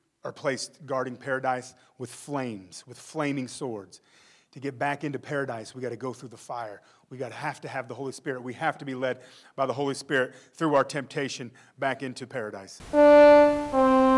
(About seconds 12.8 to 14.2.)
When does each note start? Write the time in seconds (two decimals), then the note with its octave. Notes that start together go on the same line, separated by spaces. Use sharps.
12.94 D4
13.73 C4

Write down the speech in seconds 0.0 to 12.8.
are placed guarding paradise with flames, with flaming swords. To get back into paradise, we got to go through the fire. We got to have to have the Holy Spirit. We have to be led by the Holy Spirit through our temptation back into paradise.